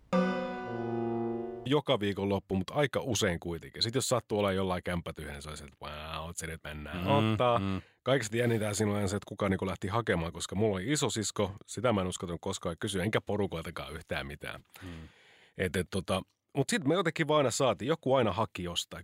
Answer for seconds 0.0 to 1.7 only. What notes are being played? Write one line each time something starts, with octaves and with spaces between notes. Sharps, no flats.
F#3 B3 F#4 B4 C5 D6
A#2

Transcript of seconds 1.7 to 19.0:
joka viikon loppu, mutta aika usein kuitenkin. Sitten jos sattuu olla jollain kämpätyhden, niin se oli se, että wow, se nyt mennään mm, ottaa. Mm. Kaikista jännitään silloin se, että kuka niin lähti hakemaan, koska mulla oli isosisko, sitä mä en uskaltanut koskaan kysyä, enkä porukoiltakaan yhtään mitään. Mm. Et, et, tota, mutta sitten me jotenkin vaan aina saatiin, joku aina haki jostain.